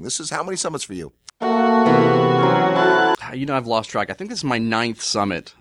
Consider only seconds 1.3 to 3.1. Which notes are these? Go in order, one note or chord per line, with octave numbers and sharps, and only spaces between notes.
A3 A#3 F#4 F#5
C3 E3 A#3 B3
F#3 C4 C#4
E4 F#4 A4 A5 F#6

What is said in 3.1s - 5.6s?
You know, I've lost track. I think this is my ninth summit.